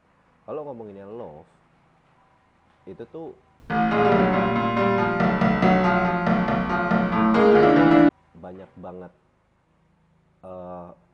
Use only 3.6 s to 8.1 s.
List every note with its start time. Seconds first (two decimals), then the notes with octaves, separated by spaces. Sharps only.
3.70 A1
3.91 A#2 G#3
4.05 G3
4.12 B1
4.19 F#3
4.32 A#2 G3
4.55 A#2
4.76 A#2 G3
4.98 F3
5.20 B1
5.41 B1
5.62 B1 F#3
5.84 F3
6.05 F3
6.27 B1
6.48 B1
6.69 F3
6.91 B1
7.12 A2
7.34 C#3 G#3 A#3
7.51 D#2 F4
7.62 D4 E4
7.76 E3
7.91 D4 E4